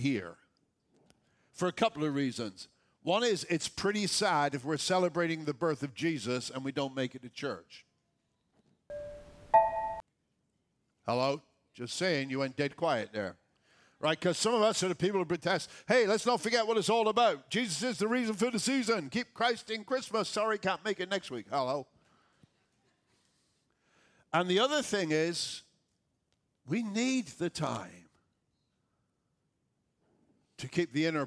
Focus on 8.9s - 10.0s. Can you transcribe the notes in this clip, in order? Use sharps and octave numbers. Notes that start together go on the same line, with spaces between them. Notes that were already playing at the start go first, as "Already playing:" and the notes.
Already playing: D5
E5 A5